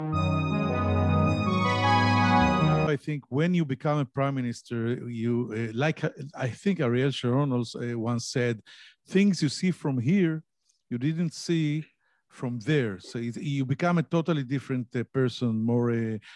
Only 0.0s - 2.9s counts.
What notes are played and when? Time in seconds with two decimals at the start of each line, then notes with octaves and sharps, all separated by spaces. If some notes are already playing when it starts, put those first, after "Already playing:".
Already playing: D#3
0.12 F#2 D#6
0.30 D#3
0.50 G#3
0.69 B3
0.88 F#2
1.07 D#3
1.26 G#2 D#6
1.45 F#3 C#6
1.60 C#6
1.64 B3 B5
1.83 G#2 G#5
2.03 G#2 G#5
2.21 F#3 F#5
2.40 D#2 D#6
2.60 D#3